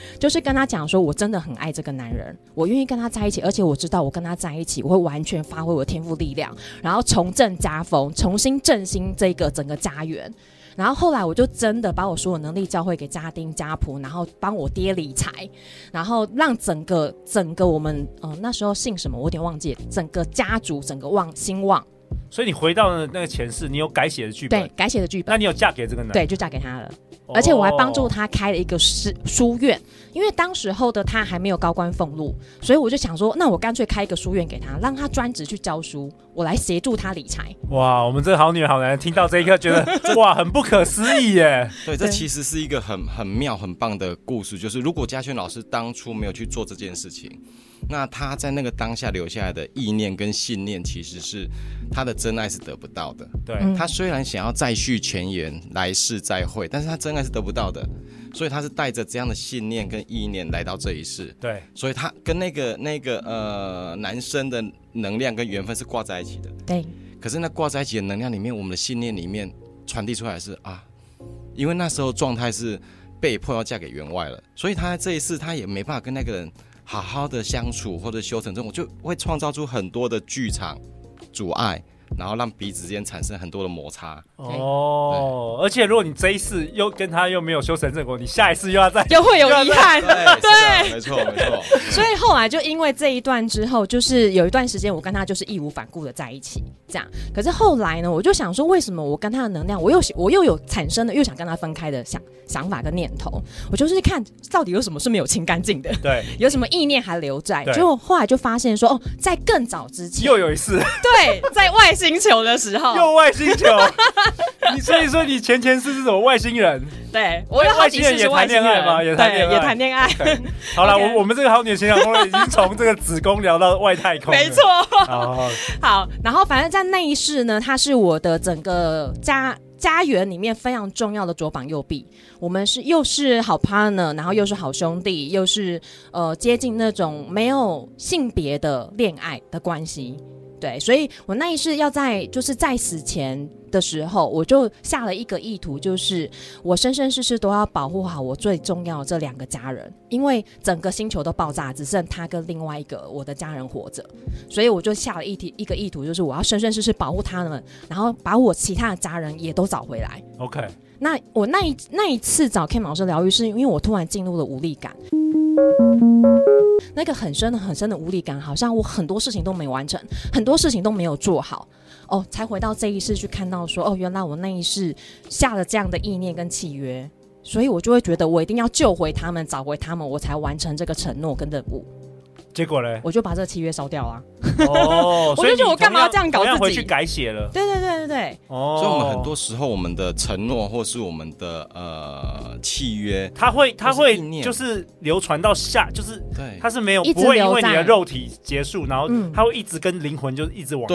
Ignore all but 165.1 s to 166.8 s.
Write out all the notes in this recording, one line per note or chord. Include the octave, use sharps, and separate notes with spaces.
D#4
D#4
C#5
A#3
A#3
C#5
G#4